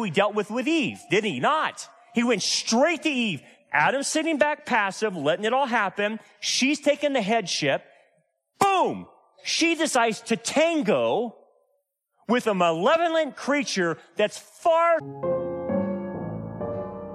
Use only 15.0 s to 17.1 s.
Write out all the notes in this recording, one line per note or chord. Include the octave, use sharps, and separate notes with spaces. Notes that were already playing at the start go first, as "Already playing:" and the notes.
Already playing: C#3 G#4
F2 C5
G2 C#5
A1
F#2 D5